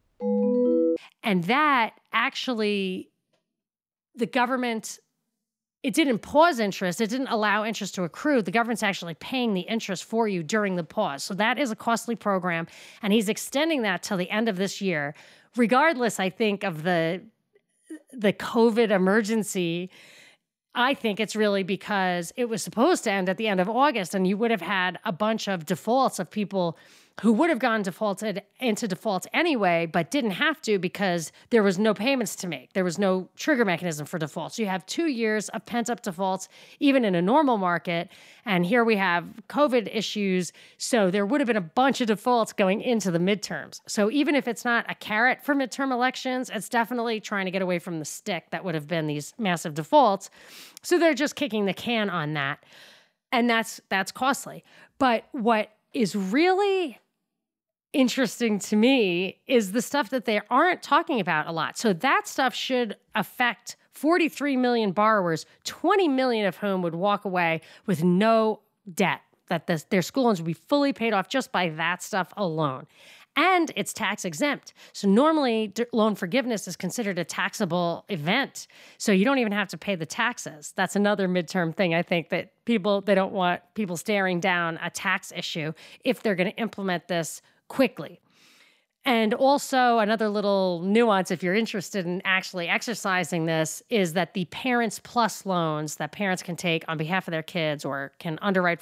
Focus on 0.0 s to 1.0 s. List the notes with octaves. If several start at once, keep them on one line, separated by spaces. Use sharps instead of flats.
G#3 B4
B3 B4
B4
E4
B4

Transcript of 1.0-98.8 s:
and that actually the government it didn't pause interest. It didn't allow interest to accrue. The government's actually paying the interest for you during the pause. So that is a costly program. And he's extending that till the end of this year. Regardless, I think, of the the COVID emergency, I think it's really because it was supposed to end at the end of August, and you would have had a bunch of defaults of people who would have gone defaulted into default anyway, but didn't have to because there was no payments to make. There was no trigger mechanism for defaults. You have two years of pent up defaults, even in a normal market. And here we have COVID issues. So there would have been a bunch of defaults going into the midterms. So even if it's not a carrot for midterm elections, it's definitely trying to get away from the stick that would have been these massive defaults. So they're just kicking the can on that. And that's that's costly. But what is really interesting to me is the stuff that they aren't talking about a lot. So that stuff should affect 43 million borrowers, 20 million of whom would walk away with no debt, that their school loans would be fully paid off just by that stuff alone. And it's tax exempt. So normally loan forgiveness is considered a taxable event. So you don't even have to pay the taxes. That's another midterm thing I think that people they don't want people staring down a tax issue if they're going to implement this quickly. And also, another little nuance, if you're interested in actually exercising this, is that the Parents Plus loans that parents can take on behalf of their kids or can underwrite